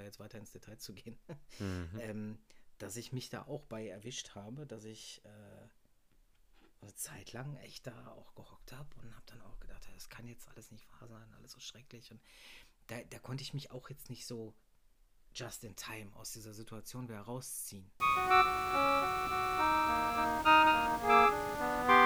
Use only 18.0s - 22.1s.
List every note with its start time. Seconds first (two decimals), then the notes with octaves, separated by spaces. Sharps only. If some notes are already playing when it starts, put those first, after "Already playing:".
Already playing: C#6 D#6
18.16 F#4
18.30 D6 E6
18.45 F#4
18.73 C#4
19.02 F#4
19.30 F#4
19.59 D#4
19.87 A#3
20.17 D#4
20.45 D#4 D#6 F6
20.66 D#6 F6
20.73 A#3
21.03 G#4
21.09 D6 E6
21.31 D4
21.60 B3
21.88 G4 C6 D6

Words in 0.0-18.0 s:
jetzt weiter ins Detail zu gehen, mhm. Ähm, dass ich mich da auch bei erwischt habe, dass ich äh, eine Zeit lang echt da auch gehockt habe und habe dann auch gedacht, das kann jetzt alles nicht wahr sein, alles so schrecklich. Und da, da konnte ich mich auch jetzt nicht so just in time aus dieser Situation wieder rausziehen.